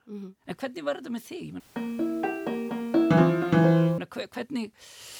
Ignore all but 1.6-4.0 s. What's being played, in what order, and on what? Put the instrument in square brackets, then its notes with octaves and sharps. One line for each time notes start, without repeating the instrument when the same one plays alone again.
[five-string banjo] A#3
E4
G4
A#3
A#3
E4
[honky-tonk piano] E3
[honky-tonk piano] F3 [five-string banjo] C4
[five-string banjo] F4
[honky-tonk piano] E3
[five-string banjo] C5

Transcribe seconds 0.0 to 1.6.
Mhm. En hvernig var þetta með þig?